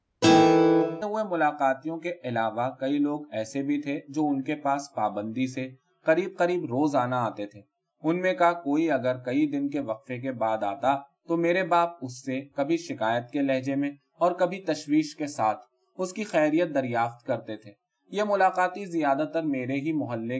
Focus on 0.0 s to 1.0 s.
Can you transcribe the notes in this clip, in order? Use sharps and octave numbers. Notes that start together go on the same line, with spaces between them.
D#3 E3 E4 A4 B4